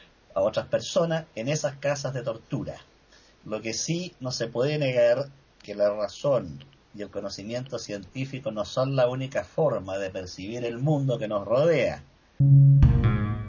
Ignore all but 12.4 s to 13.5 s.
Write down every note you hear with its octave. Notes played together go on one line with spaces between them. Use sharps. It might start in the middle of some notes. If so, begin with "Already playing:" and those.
Already playing: C#3
A#2
G#2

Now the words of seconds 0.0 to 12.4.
a otras personas en esas casas de tortura. Lo que sí no se puede negar que la razón y el conocimiento científico no son la única forma de percibir el mundo que nos rodea.